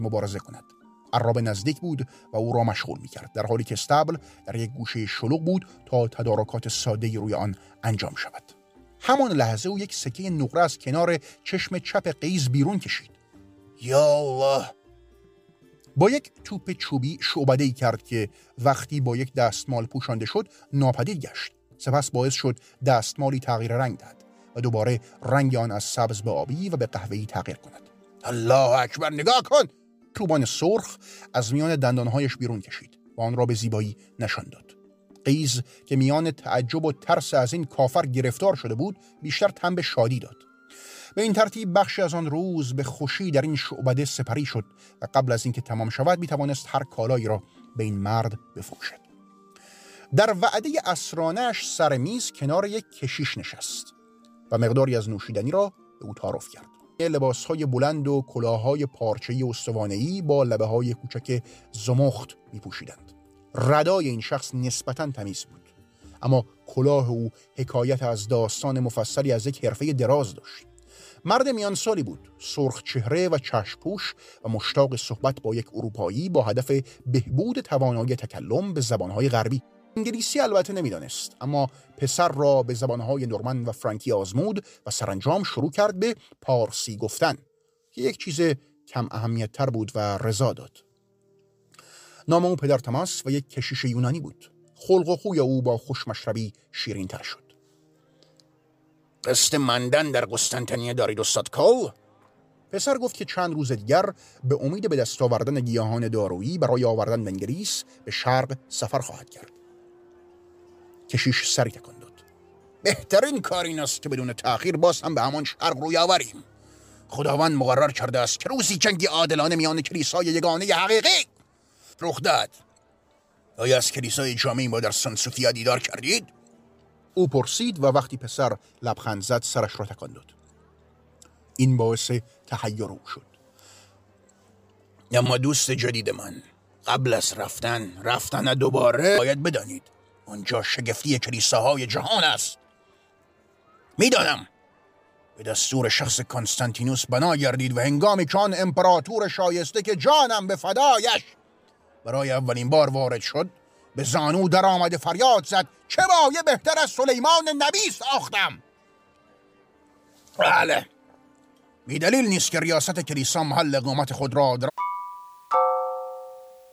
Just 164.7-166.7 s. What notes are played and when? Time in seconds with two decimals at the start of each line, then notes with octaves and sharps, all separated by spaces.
164.78 B5 D6 C#7
165.51 C5 F#5 A5 A#5 D6 E6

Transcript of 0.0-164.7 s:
مبارزه کند. عرابه نزدیک بود و او را مشغول می کرد در حالی که استبل در یک گوشه شلوغ بود تا تدارکات ساده روی آن انجام شود. همان لحظه او یک سکه نقره از کنار چشم چپ قیز بیرون کشید. یا الله! با یک توپ چوبی شعبده ای کرد که وقتی با یک دستمال پوشانده شد ناپدید گشت. سپس باعث شد دستمالی تغییر رنگ دهد و دوباره رنگ آن از سبز به آبی و به قهوه‌ای تغییر کند. الله اکبر نگاه کن! چوبان سرخ از میان دندانهایش بیرون کشید و آن را به زیبایی نشان داد. قیز که میان تعجب و ترس از این کافر گرفتار شده بود بیشتر تن به شادی داد. به این ترتیب بخشی از آن روز به خوشی در این شعبده سپری شد و قبل از اینکه تمام شود می توانست هر کالایی را به این مرد بفروشد. در وعده اسرانش سر میز کنار یک کشیش نشست و مقداری از نوشیدنی را به او تعارف کرد. لباس های بلند و کلاهای پارچه استوانه‌ای با لبه های کوچک زمخت می پوشیدند. ردای این شخص نسبتا تمیز بود اما کلاه او حکایت از داستان مفصلی از یک حرفه دراز داشت. مرد میان سالی بود سرخ چهره و چشپوش و مشتاق صحبت با یک اروپایی با هدف بهبود توانایی تکلم به زبانهای غربی. انگلیسی البته نمی‌دانست اما پسر را به زبانهای نورمن و فرانکی آزمود و سرانجام شروع کرد به پارسی گفتن که یک چیز کم اهمیت تر بود و رضا داد. نام او پدر تماس و یک کشیش یونانی بود. خلق و خوی او با خوشمشربی شیرین تر شد. قسط مندن در قسطنطنیه دارید استاد کول؟ پسر گفت که چند روز دیگر به امید به دست آوردن گیاهان دارویی برای آوردن به انگلیس به شرق سفر خواهد کرد. کشیش سری تکان داد. بهترین کار این است که بدون تأخیر باز هم به همان شرق روی آوریم. خداوند مقرر کرده است که روزی جنگی عادلانه میان کلیسای یگانه حقیقی رخ داد. آیا از کلیسای جامعی ما در سن سوفیا دیدار کردید؟ او پرسید و وقتی پسر لبخند زد سرش را تکان داد. این باعث تحیر او شد. اما دوست جدید من قبل از رفتن رفتن دوباره باید بدانید آنجا شگفتی کلیساهای جهان است. می‌دانم به دستور شخص کنستانتینوس بنا گردید و هنگامی که آن امپراتور شایسته که جانم به فدایش برای اولین بار وارد شد به زانو در آمده فریاد زد چه بایه بهتر از سلیمان نبی ساختم؟ بله. دلیل نیست که ریاست کلیسا محل اقامت خود را در